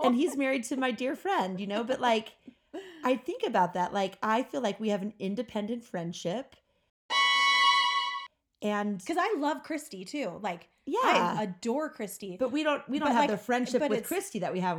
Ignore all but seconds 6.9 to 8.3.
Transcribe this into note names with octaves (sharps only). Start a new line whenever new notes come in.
B5 C#6